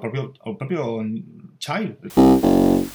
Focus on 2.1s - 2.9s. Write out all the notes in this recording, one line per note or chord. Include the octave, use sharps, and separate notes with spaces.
C2
F#1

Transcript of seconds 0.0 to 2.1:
propio el propio Child, el